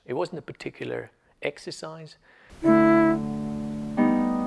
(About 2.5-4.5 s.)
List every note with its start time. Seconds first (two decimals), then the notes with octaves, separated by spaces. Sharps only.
2.63 D3 F#3 A3 E4
3.97 G3 B3 D#4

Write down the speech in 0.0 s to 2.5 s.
It wasn't a particular exercise.